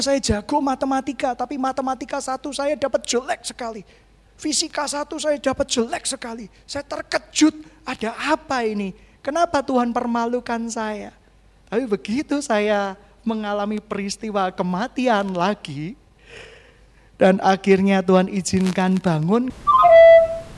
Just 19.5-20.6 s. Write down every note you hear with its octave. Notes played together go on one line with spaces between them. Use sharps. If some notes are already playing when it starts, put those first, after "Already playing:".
D6
C6
D#6
F5
E5